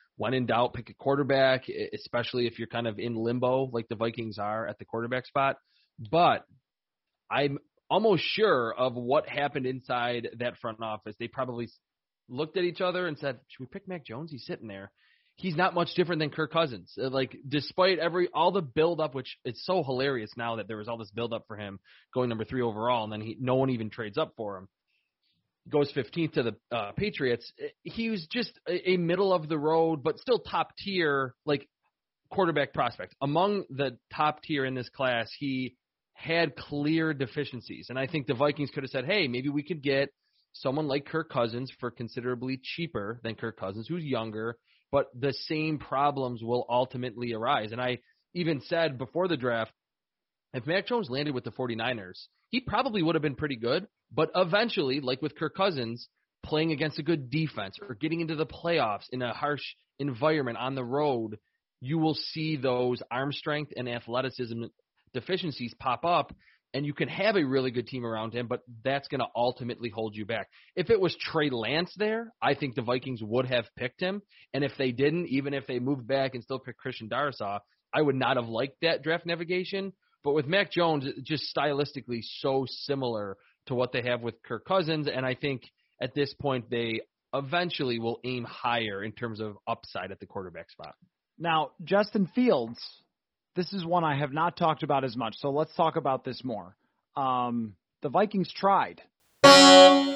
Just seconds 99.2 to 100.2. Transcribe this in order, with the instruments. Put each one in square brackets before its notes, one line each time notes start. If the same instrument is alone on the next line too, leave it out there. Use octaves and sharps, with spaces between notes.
[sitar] F#3 C#4